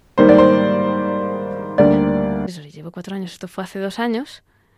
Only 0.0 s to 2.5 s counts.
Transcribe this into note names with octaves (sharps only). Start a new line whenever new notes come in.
G#2 D#3 G3 A#3 C5
D5
C5
D2 D3 G3 A#3 D5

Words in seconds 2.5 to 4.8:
eso, llevo cuatro años, esto fue hace dos años,